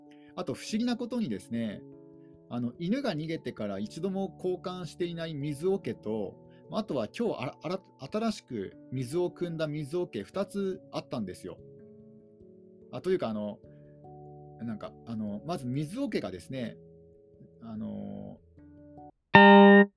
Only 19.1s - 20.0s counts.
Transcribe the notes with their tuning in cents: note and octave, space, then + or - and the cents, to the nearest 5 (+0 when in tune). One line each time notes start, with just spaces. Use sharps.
G3 +35 A#5 -25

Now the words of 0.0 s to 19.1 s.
あと不思議なことにですね、あの犬が逃げてから一度も交換していない水桶と、あとは今日あら 新しく水を汲んだ水桶2つあったんですよ。あというかあの、なんかあのまず水桶がですね、あの